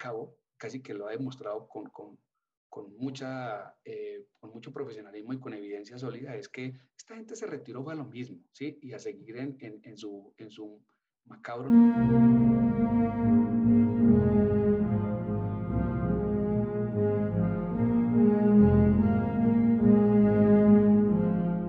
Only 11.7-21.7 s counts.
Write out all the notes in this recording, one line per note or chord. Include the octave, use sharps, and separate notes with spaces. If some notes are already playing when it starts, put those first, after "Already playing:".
Already playing: A#3
C2 A#2
G#1 G#2 A#3
G#1 G#2
A#1 G#2
A#1 G#2 A#3
F1 F2 C3 G#3
G#1 G#2
A#1 G#2 F3
G#1 G#2 F3
C2 A#2 F3
G#1 G#2 G#3
A#1 A#2
G#1 G#2 G#3
G#1 G#2 F3
A#1 A#2 A#3
A#1 A#2 G#3
F1 F2 C3 G#3
G#1 G#2 A#3
A#1 A#2 A#3
A#1 A#2 G#3
G#1 G#2
A#1 A#2
G#1 G#2 F3